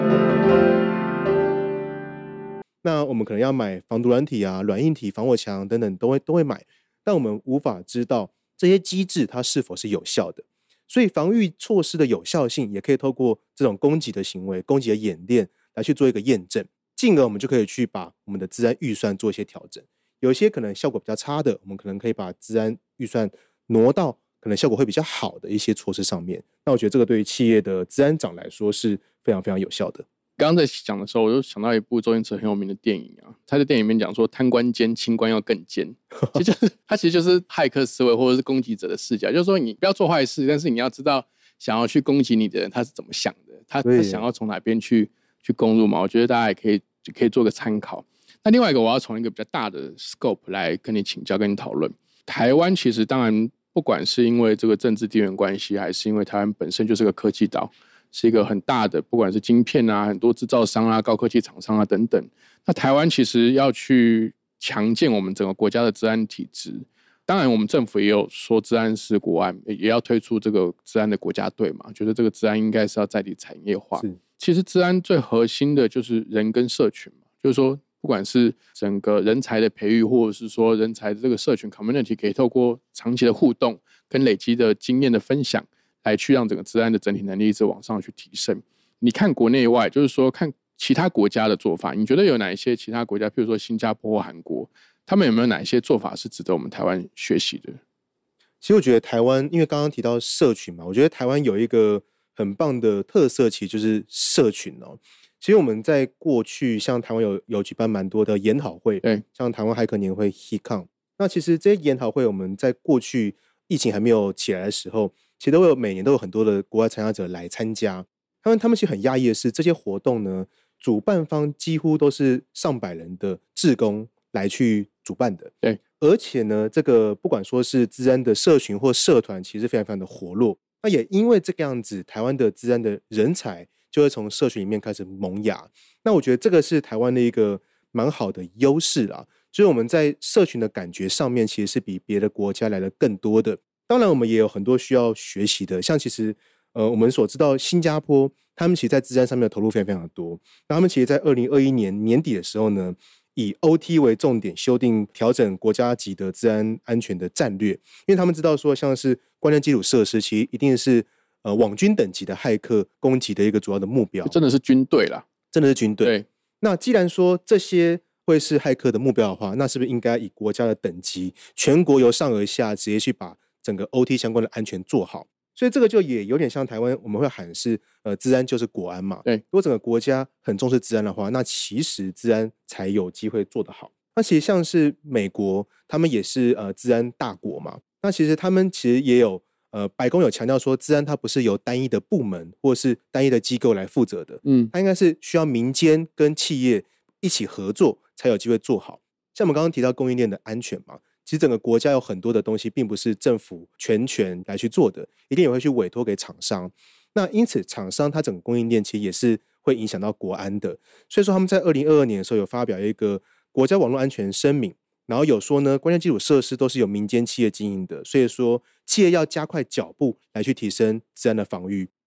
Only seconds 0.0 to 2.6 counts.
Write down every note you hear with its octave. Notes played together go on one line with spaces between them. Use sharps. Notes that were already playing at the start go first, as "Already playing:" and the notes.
Already playing: D3 F3 G3 A3
G3 C4
A3 D4
G4
C4 F4
D4 G4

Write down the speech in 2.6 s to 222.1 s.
那我们可能要买防毒软体啊、软硬体、防火墙等等都会都会买，但我们无法知道这些机制它是否是有效的。所以防御措施的有效性，也可以透过这种攻击的行为、攻击的演练来去做一个验证，进而我们就可以去把我们的治安预算做一些调整。有一些可能效果比较差的，我们可能可以把治安预算挪到可能效果会比较好的一些措施上面。那我觉得这个对于企业的治安长来说是非常非常有效的。刚刚在讲的时候，我就想到一部周星驰很有名的电影啊，他在电影里面讲说贪官奸，清官要更奸，其实就是他其实就是骇客思维或者是攻击者的视角，就是说你不要做坏事，但是你要知道想要去攻击你的人他是怎么想的，他他想要从哪边去去攻入嘛？我觉得大家也可以可以做个参考。那另外一个，我要从一个比较大的 scope 来跟你请教、跟你讨论。台湾其实当然不管是因为这个政治地缘关系，还是因为台湾本身就是个科技岛。是一个很大的，不管是晶片啊，很多制造商啊，高科技厂商啊等等。那台湾其实要去强健我们整个国家的治安体制，当然我们政府也有说治安是国安，也要推出这个治安的国家队嘛。觉得这个治安应该是要在地产业化。其实治安最核心的就是人跟社群嘛，就是说不管是整个人才的培育，或者是说人才的这个社群 community，可以透过长期的互动跟累积的经验的分享。来去让整个治安的整体能力一直往上去提升。你看国内外，就是说看其他国家的做法，你觉得有哪一些其他国家，譬如说新加坡或韩国，他们有没有哪一些做法是值得我们台湾学习的？其实我觉得台湾，因为刚刚提到社群嘛，我觉得台湾有一个很棒的特色，其实就是社群哦。其实我们在过去，像台湾有有举办蛮多的研讨会，对，像台湾骇客年会 HeCon。那其实这些研讨会，我们在过去疫情还没有起来的时候，其实都有每年都有很多的国外参加者来参加。他们他们其实很讶异的是，这些活动呢，主办方几乎都是上百人的志工来去主办的。对，而且呢，这个不管说是治安的社群或社团，其实非常非常的活络。那也因为这个样子，台湾的治安的人才就会从社群里面开始萌芽。那我觉得这个是台湾的一个蛮好的优势啦。就是我们在社群的感觉上面，其实是比别的国家来的更多的。当然，我们也有很多需要学习的，像其实。呃，我们所知道，新加坡他们其实，在治安上面的投入非常非常的多。那他们其实，在二零二一年年底的时候呢，以 OT 为重点，修订调整国家级的治安安全的战略。因为他们知道说，像是关键基础设施，其实一定是呃网军等级的骇客攻击的一个主要的目标。真的是军队啦，真的是军队。那既然说这些会是骇客的目标的话，那是不是应该以国家的等级，全国由上而下，直接去把整个 OT 相关的安全做好？所以这个就也有点像台湾，我们会喊是呃，治安就是国安嘛。对，如果整个国家很重视治安的话，那其实治安才有机会做得好。那其实像是美国，他们也是呃治安大国嘛。那其实他们其实也有呃，白宫有强调说，治安它不是由单一的部门或是单一的机构来负责的，嗯，它应该是需要民间跟企业一起合作才有机会做好。像我们刚刚提到供应链的安全嘛。其实整个国家有很多的东西，并不是政府全权来去做的，一定也会去委托给厂商。那因此，厂商它整个供应链其实也是会影响到国安的。所以说，他们在二零二二年的时候有发表一个国家网络安全声明，然后有说呢，关键基础设施都是由民间企业经营的，所以说企业要加快脚步来去提升治安的防御。